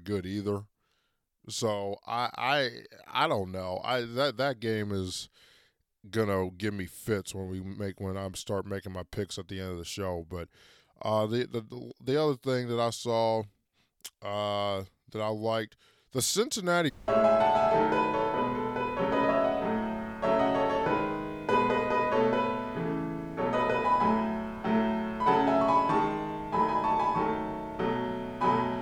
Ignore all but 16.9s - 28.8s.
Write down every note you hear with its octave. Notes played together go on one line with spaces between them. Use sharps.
A2 G#3 C#5 E5
E5 G#5
F#5 A5
E5 G#5
D#3 F#3 A3 A4
B4
A4 C#5
B2 G#3 B4
A4
B4
C#3 F#3 A3 A4 C#5
B4 D#5
D#5
C#5 E5
D#5 F#5
A2 F#3 A3
C#3 F#3 A3 C#5 E5
D#5 F#5
A4 C#5
A4 C#5
D#3 G#3 B4
B2 G#3 B4
B4 D#5
B4 D#5
B2 A3 A4 C#5
B4
C#3 E3 A3
B2 F#3 A3 A4 C#5
B4 D#5
B4 D#5
G#5 B5
A2 F#3 A3 G#5 B5
A2 F#3 A3
B5
C#3 F#3 A3 F#5 A5
E5 G#5
C#6
G#5 B5
D#3 G#3 A5 C#6
D#3 F#3 A3 G#5 B5
G#5 B5
A5 C#6
G#5 B5
D#3 F#3 A3 A5 C#6
B2 F#3 A3
B2 F#3 A3 G#5 B5